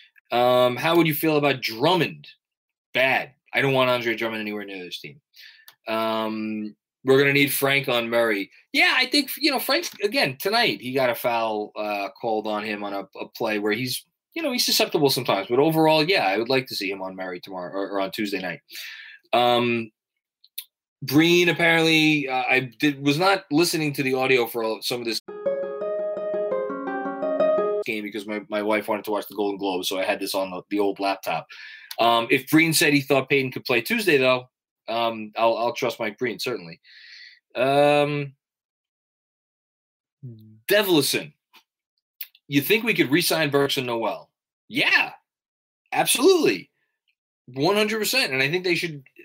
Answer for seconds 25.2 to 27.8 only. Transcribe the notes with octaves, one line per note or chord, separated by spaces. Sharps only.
G#4
C#5
G#4
D#5
G#4
D#5
G#4
C5
C#4
G4
C#4
D#5
D#5
G#4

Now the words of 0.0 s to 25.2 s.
Um, how would you feel about Drummond? Bad. I don't want Andre Drummond anywhere near this team. Um, we're gonna need Frank on Murray. Yeah, I think you know Frank again tonight. He got a foul uh, called on him on a, a, play where he's you know he's susceptible sometimes, but overall, yeah, I would like to see him on Murray tomorrow or, or on Tuesday night. Um, Breen apparently uh, I did was not listening to the audio for some of this